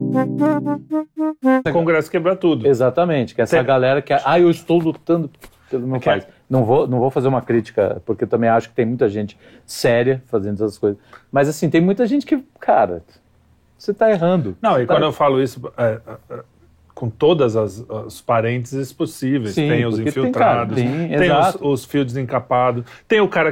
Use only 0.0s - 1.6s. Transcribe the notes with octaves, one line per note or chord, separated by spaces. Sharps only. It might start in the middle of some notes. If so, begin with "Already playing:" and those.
Already playing: C3 D#3 G3
C4
D4
D#4
D4
D4
D#4
D#4
C4